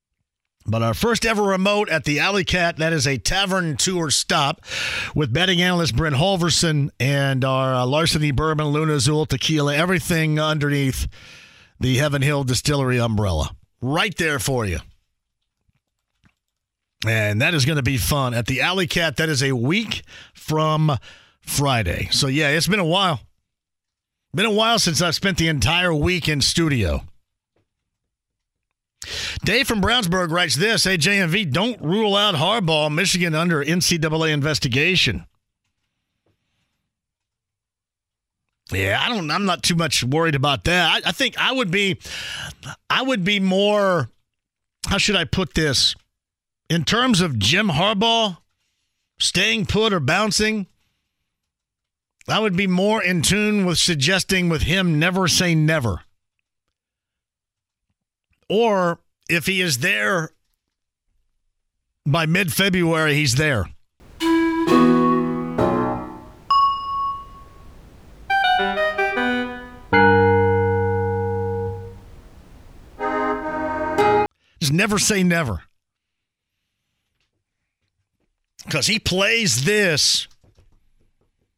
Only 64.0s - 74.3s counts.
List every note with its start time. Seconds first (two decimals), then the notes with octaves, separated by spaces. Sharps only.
64.21 E4
64.67 E3 B3 F#4
65.58 B1 F4
66.50 C#6
68.30 G5
68.44 F#5
68.59 G3
68.77 D#5
68.98 G4
69.16 B3
69.92 G2 A#4 G#5 F#6 C7
72.99 C4 D#4 G#4
73.42 F2 D#4
73.98 A#2 G#4